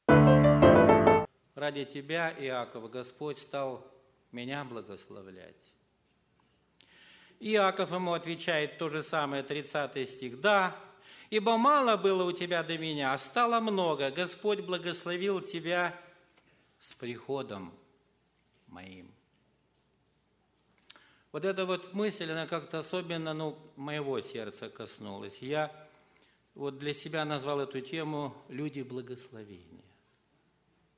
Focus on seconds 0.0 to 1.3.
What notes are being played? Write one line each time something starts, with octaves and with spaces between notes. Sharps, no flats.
D2 D3 A3 B4
C5
D5
A1 G2 F3 A3 C5
B4
A4
A4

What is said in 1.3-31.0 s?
ради тебя, Иаков, Господь стал меня благословлять. Иаков ему отвечает то же самое, 30 стих. «Да, ибо мало было у тебя до меня, а стало много. Господь благословил тебя с приходом моим». Вот эта вот мысль, она как-то особенно ну, моего сердца коснулась. Я вот для себя назвал эту тему «Люди благословения»